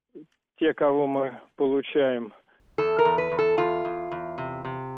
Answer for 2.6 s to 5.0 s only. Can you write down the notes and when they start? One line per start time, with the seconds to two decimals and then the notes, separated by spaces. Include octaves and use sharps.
2.78 E2 A4
2.99 A#4
3.05 E2
3.18 B4
3.32 E2
3.39 A4
3.58 E2 F4
3.85 E2
4.11 E2
4.38 C3
4.65 C3